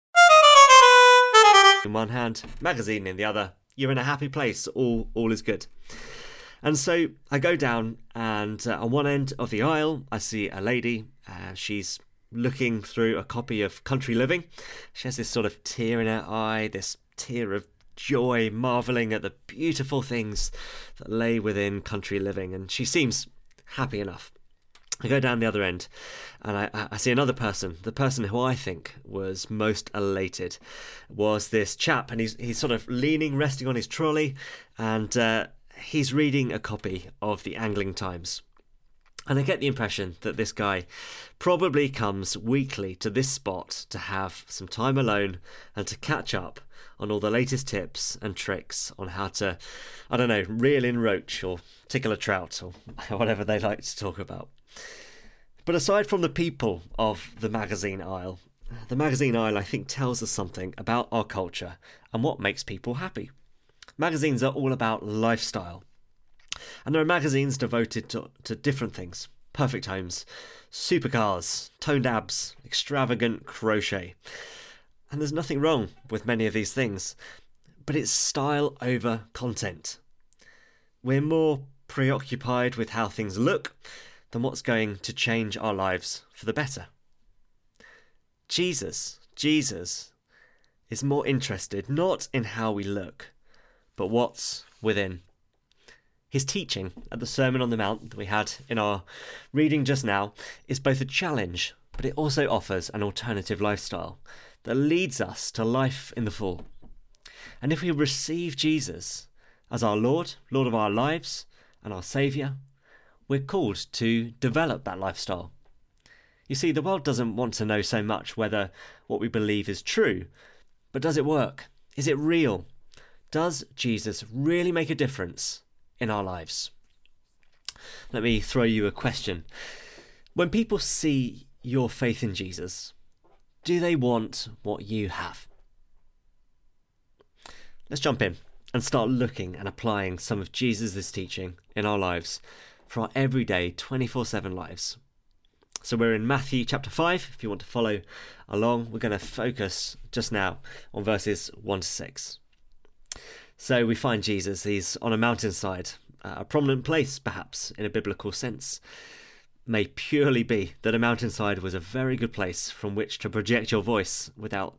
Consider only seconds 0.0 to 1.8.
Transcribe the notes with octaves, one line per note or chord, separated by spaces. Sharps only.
F5
D#5
D5
C#5
C5
B4
A4
G#4
G4
G4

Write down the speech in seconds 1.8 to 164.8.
in one hand, magazine in the other. You're in a happy place. All, all is good. And so I go down, and uh, on one end of the aisle, I see a lady. Uh, she's looking through a copy of Country Living. She has this sort of tear in her eye, this tear of joy, marvelling at the beautiful things that lay within country living, and she seems happy enough. I go down the other end and I, I, see another person. The person who I think was most elated was this chap, and he's, he's sort of leaning, resting on his trolley, and uh, he's reading a copy of the Angling Times. And I get the impression that this guy probably comes weekly to this spot to have some time alone and to catch up on all the latest tips and tricks on how to, I don't know, reel in roach or tickle a trout or whatever they like to talk about. But aside from the people of the magazine aisle, the magazine aisle, I think, tells us something about our culture and what makes people happy. Magazines are all about lifestyle and there are magazines devoted to, to different things perfect homes, supercars, toned abs, extravagant crochet. And there's nothing wrong with many of these things, but it's style over content. We're more preoccupied with how things look than what's going to change our lives for the better. Jesus, Jesus, is more interested not in how we look, but what's within. His teaching at the Sermon on the Mount that we had in our reading just now is both a challenge, but it also offers an alternative lifestyle that leads us to life in the full. And if we receive Jesus as our Lord, Lord of our lives, and our Saviour, we're called to develop that lifestyle. You see, the world doesn't want to know so much whether what we believe is true, but does it work? Is it real? Does Jesus really make a difference in our lives. Let me throw you a question. When people see your faith in Jesus, do they want what you have? Let's jump in and start looking and applying some of Jesus' teaching in our lives for our everyday 24 7 lives. So we're in Matthew chapter 5. If you want to follow along, we're going to focus just now on verses 1 to 6. So we find Jesus, he's on a mountainside, uh, a prominent place, perhaps, in a biblical sense. May purely be that a mountainside was a very good place from which to project your voice without